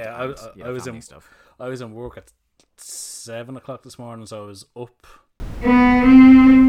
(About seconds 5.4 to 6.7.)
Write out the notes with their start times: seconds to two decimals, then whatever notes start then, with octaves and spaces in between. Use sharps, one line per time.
5.64 B3
6.05 C4